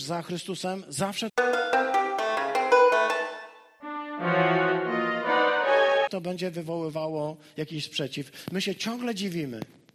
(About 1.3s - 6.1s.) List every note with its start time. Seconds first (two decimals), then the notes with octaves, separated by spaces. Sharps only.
1.38 B3
1.53 F5
1.73 C4
1.94 G4
2.18 A3
2.37 C#3
2.55 C4
2.72 B4
2.92 A3
3.10 A5
3.82 D4
4.22 E3 F3 F4 F#4 C#5
4.85 A#3 F4 D#5
5.25 D#4 B4 C5 D5 F#5
5.63 G4 A4 C#5 D#5 G#5